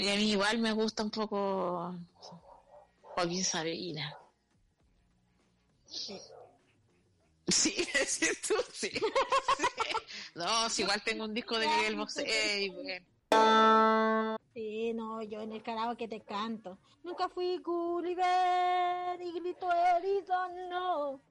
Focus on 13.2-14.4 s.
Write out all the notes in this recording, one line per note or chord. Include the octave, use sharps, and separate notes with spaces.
A3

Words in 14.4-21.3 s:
Sí, no, yo en el karaoke te canto. Nunca fui Gulliver y grito herido, no.